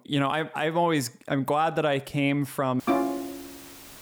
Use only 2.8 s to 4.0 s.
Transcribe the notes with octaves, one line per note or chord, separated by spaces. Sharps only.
C#4 E4 F4 D6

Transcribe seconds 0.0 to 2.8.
you know, I, I've always, I'm glad that I came from